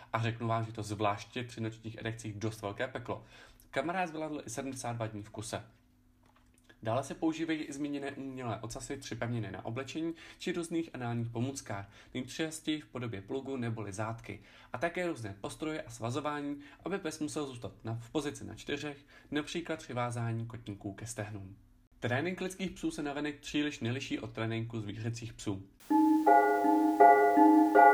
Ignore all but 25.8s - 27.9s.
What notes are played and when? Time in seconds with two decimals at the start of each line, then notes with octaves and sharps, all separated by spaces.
25.90 D#4
26.26 G#4 C5 F5 G#5
26.64 D#4
27.00 G#4 C5 F5 G#5
27.37 D#4
27.75 G#4 C5 F5 G#5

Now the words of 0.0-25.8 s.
a řeknu vám, že to zvláště při nočních erekcích dost velké peklo. Kamarád zvládl i 72 dní v kuse. Dále se používají i zmíněné umělé ocasy připevněné na oblečení či různých análních pomůckách, nejčastěji v podobě plugu nebo zátky, a také různé postroje a svazování, aby pes musel zůstat na, v pozici na čtyřech, například při vázání kotníků ke stehnům. Trénink lidských psů se navenek příliš neliší od tréninku zvířecích psů.